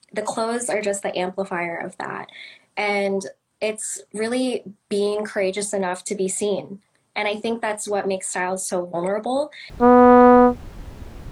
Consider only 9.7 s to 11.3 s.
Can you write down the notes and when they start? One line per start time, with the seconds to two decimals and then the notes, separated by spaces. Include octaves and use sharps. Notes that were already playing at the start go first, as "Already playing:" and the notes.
9.82 B3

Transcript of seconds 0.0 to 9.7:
The clothes are just the amplifier of that. And it's really being courageous enough to be seen. And I think that's what makes styles so vulnerable